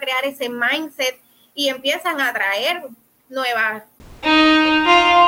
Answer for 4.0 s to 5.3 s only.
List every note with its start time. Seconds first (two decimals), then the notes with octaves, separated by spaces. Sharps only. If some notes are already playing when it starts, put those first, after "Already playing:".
4.24 D#4
4.86 F4